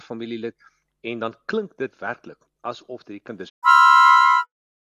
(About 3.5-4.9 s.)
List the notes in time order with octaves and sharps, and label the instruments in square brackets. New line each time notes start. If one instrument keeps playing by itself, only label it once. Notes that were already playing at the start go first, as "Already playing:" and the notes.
[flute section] B5 C6 E6 F6